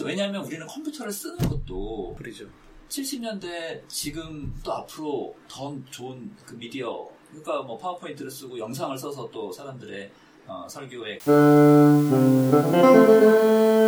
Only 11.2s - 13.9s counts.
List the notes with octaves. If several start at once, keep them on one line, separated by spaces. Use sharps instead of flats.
D3
C3
D3
E3
F3
C4
A3
A3
A3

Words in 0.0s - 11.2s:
왜냐하면 우리는 컴퓨터를 쓰는 것도 그러죠. 70년대 지금 또 앞으로 더 좋은 그 미디어 그러니까 뭐 파워포인트를 쓰고 영상을 써서 또 사람들의 어, 설교의